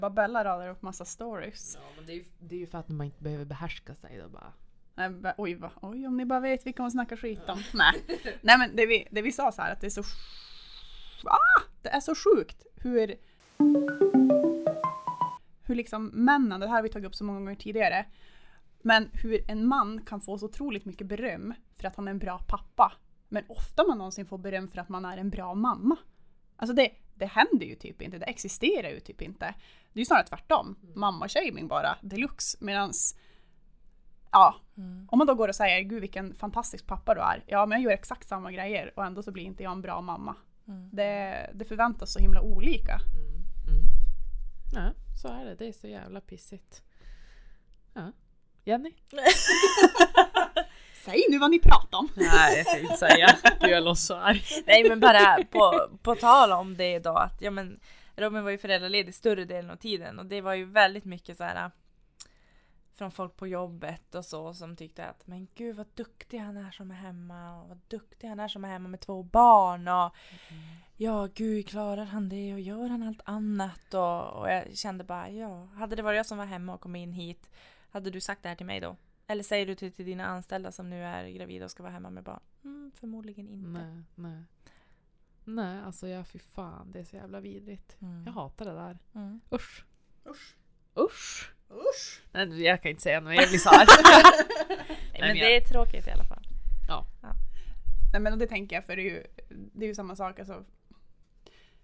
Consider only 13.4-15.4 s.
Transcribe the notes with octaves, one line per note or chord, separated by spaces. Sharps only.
D4
C#5
F#6
G4
C4
D5
E4
D#5
C6
B5
B5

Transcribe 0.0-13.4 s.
bara Bella radar upp massa stories. Ja, men det, är ju, det är ju för att man inte behöver behärska sig då bara. Nej, ba- oj, va, oj, om ni bara vet vilka hon snackar skit om. Nej. Nej men det vi, det vi sa så här att det är så ah, Det är så sjukt hur,